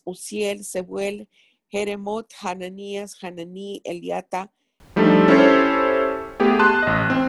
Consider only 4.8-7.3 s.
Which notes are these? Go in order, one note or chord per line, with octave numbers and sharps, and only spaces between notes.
F3 G3 A3 D4 D#4 A4
C#4 E4 G4 A4 C5 C#5
A3 B3 G4 G#4
A5 C6 F#6 D#7
A1 D#5
C4